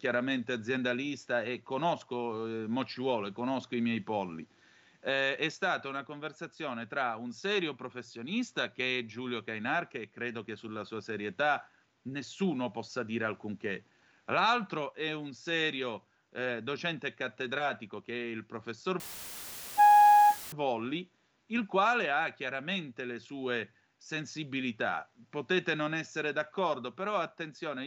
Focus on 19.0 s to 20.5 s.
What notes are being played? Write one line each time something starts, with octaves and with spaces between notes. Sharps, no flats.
G#5